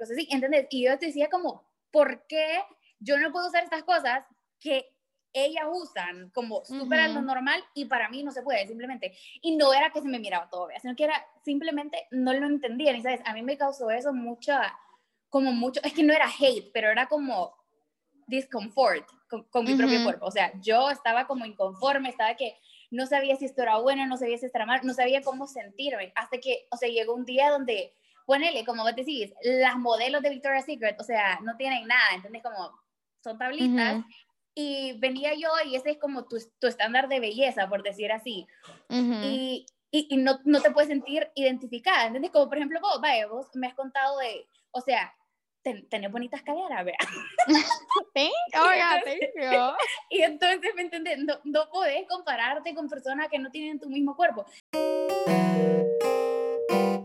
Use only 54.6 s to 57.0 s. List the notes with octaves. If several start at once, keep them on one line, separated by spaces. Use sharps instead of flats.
D#4 F#4 C#5
G4
E3 F#3 B3 C6
A#4 D5
C4 G#4
G3 B3 F4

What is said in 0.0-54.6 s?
cosas así? ¿Entendés? Y yo te decía como, ¿por qué yo no puedo usar estas cosas que ellas usan como súper lo normal y para mí no se puede, simplemente. Y no era que se me miraba todo, sino que era simplemente no lo entendía. Y sabes, a mí me causó eso mucha, como mucho, es que no era hate, pero era como discomfort con, mi propio cuerpo. O sea, yo estaba como inconforme, estaba que no sabía si esto era bueno, no sabía si esto era mal, no sabía cómo sentirme, hasta que, o sea, llegó un día donde ponele, como vos decís, las modelos de Victoria's Secret, o sea, no tienen nada, ¿entendés? Como son tablitas. Y venía yo y ese es como tu, tu estándar de belleza, por decir así. Y, y, no, no, te puedes sentir identificada, ¿entendés? Como por ejemplo vos, vaya, vos me has contado de, o sea, ten, tenés bonitas caderas, vea. Oh, y entonces, ¿me entiendes? No, no, podés compararte con personas que no tienen tu mismo cuerpo.